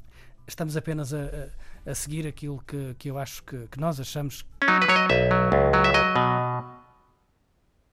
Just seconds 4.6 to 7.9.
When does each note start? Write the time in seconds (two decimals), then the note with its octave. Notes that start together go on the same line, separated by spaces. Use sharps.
4.62 C#4
4.68 F#3 D#4
4.82 B4
4.88 F#3 C#5
4.96 D#5
5.10 B1 E5
5.31 F#3
5.52 C#2
5.73 F#3
5.84 E5
5.94 F#3 D#5
6.16 B2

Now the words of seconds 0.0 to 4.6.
estamos apenas a, a- a seguir aquilo que, que eu acho que, que nós achamos